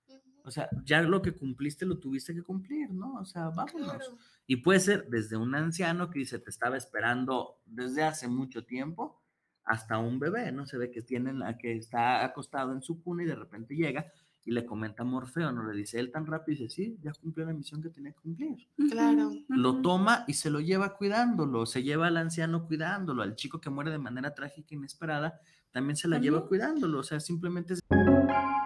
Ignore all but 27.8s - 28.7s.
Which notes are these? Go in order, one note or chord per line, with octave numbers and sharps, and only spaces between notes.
F#2 C#3 G#3 F#4 G#5 G#6
C4 C#4 E5
G#5 C6 F6 D7